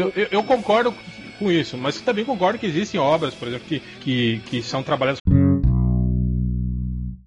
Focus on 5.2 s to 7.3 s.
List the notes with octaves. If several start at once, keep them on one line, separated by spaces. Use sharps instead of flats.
F#2 C#3
B1